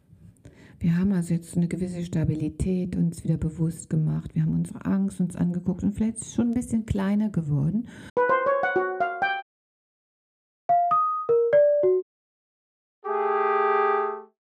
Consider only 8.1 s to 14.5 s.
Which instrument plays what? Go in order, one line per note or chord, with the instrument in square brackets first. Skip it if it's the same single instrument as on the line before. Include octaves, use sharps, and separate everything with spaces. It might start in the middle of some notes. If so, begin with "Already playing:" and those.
[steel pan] B4
C5
C#5
F#5
F#4
F5
G5
[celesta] F5
D#6
A#4
D5
F#4
[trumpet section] A3 G4 G#4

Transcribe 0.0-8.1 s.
wir haben also jetzt eine gewisse Stabilität uns wieder bewusst gemacht. Wir haben unsere Angst uns angeguckt und vielleicht ist schon ein bisschen kleiner geworden.